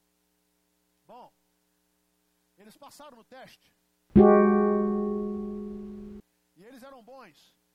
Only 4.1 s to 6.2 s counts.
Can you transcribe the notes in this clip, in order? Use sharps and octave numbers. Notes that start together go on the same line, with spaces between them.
G#3 F#4 G4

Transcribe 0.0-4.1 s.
Bom, eles passaram no teste